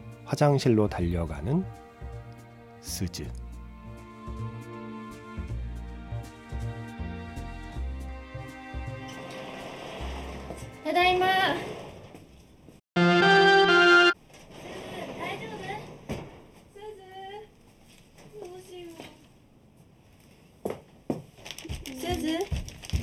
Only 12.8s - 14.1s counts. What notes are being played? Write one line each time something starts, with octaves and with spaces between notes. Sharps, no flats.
F3
G4
F4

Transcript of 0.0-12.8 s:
화장실로 달려가는 스즈. ただいま。大